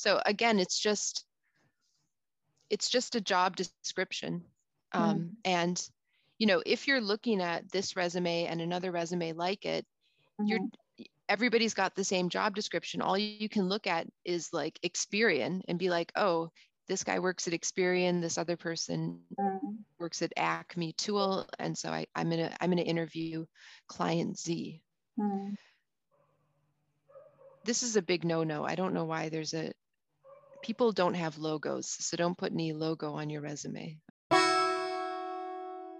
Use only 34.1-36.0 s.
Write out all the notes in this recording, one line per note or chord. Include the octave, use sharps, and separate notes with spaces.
E4 F#4